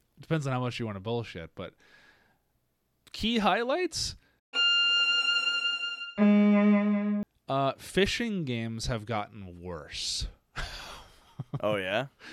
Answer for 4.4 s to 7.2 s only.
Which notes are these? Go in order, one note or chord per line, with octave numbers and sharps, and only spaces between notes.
F6
G#3